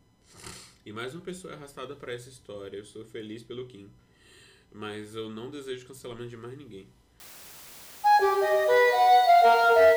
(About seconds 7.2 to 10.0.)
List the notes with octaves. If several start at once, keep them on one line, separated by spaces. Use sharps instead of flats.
G#5
G4
D#5
B4
F#5
F5
A#4
E5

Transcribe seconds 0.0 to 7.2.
E mais uma pessoa arrastada para essa história. Eu sou feliz pelo Kim. Mas eu não desejo cancelamento de mais ninguém.